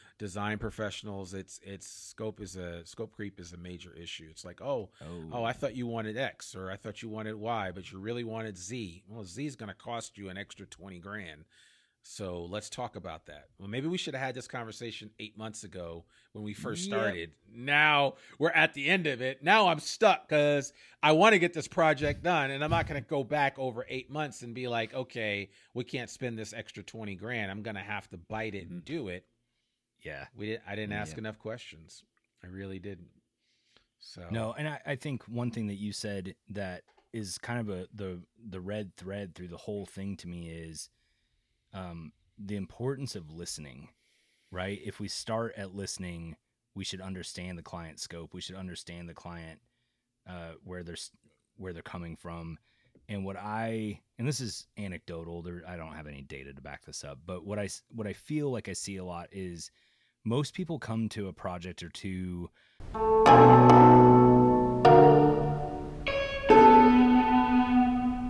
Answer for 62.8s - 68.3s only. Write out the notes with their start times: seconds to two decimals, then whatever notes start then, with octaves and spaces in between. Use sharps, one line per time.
62.94 A3
63.26 B2 F#3 A3 C4 D4 A4 G#5
63.70 D#4 C#5
64.85 D3 F#4 A#4 F5
66.08 C#5
66.50 B3 A4